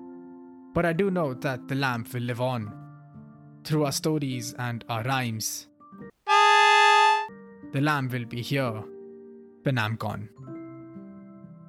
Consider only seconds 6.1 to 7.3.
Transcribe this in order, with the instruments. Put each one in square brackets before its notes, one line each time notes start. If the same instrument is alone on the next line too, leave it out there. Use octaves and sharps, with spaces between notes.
[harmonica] G#4 A5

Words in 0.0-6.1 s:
But I do know that the lamp will live on. Through our stories and our rhymes,